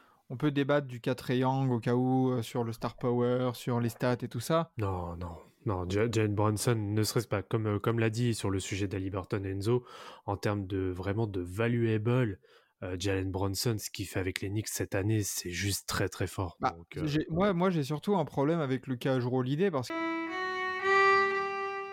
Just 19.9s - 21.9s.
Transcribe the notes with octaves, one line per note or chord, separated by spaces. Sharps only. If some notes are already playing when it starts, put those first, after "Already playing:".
Already playing: E4
F#4
G4
G4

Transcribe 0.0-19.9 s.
on peut débattre du 4 triangle au cas où euh, sur le star power, sur les stats et tout ça. Non, non, non. Ja- Jalen Bronson, ne serait-ce pas, comme, euh, comme l'a dit sur le sujet d'Aliburton et Enzo, en termes de vraiment de valuable, euh, Jalen Bronson, ce qu'il fait avec les Knicks cette année, c'est juste très très fort. Bah, Donc, euh, moi, moi, j'ai surtout un problème avec le cas Jrue Holiday parce